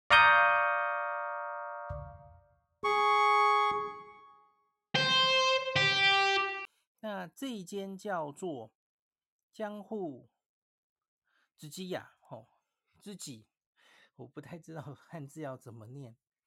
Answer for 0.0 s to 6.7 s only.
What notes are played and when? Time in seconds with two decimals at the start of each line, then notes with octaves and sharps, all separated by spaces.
0.11 D5 F5 A#5 C#6 D#6 G6
2.84 G#4 C#6
4.96 C5
5.76 G4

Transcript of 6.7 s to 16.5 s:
那这一间叫做江户直吉呀。知己，我不太知道 汉字要怎么念，